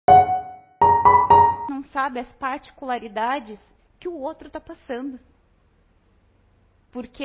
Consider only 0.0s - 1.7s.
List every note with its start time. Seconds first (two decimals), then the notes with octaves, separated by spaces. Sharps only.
0.08 F#5
0.81 A#5
1.05 B5
1.30 A#5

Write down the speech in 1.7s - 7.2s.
não sabe as particularidades que o outro está passando? Porque